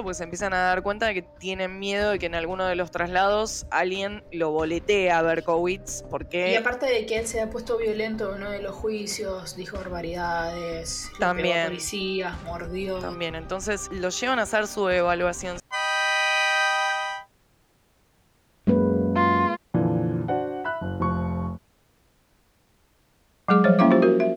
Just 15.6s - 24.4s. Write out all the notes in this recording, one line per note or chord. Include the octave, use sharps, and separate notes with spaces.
D#5 G5 B5
F#2 G#3 A#3 B4
F4
F2 A#2 D3 E3 F3
D4 F#4 C5 D5 F#5
E5 B5 F#6
F#1
F1 F3 C#6
F#3 G#3 G#4 D6
F3 G3 C5 C#5
A#3 C#4 E4 E5 F5 D6
F4 G4 C5
F#4 A#4
E5